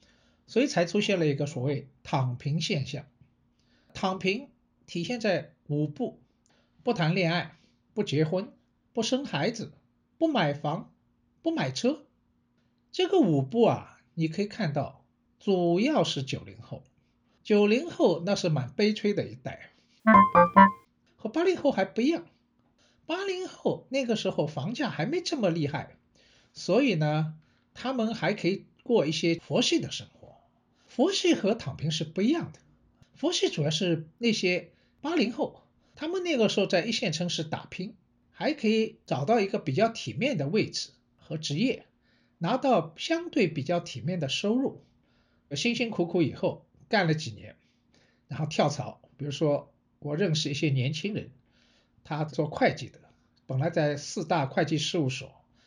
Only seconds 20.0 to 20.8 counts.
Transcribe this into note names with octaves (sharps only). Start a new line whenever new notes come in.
A3
G3 C6
F3 D6
G3 C6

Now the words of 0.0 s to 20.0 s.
所以才出现了一个所谓躺平现象。躺平体现在五不：不谈恋爱、不结婚、不生孩子、不买房、不买车。这个五步啊，你可以看到，主要是九零后。九零后那是蛮悲催的一代，